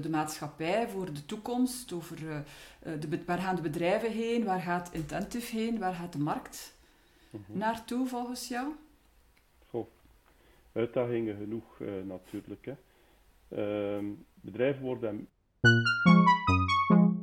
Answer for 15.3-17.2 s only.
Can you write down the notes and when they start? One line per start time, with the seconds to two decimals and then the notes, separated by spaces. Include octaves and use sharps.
15.64 A#2 F#6
15.85 F6
16.06 F3 G#3 C#6
16.26 B5
16.47 F#2 D#6
16.68 C#6
16.90 F3 G#3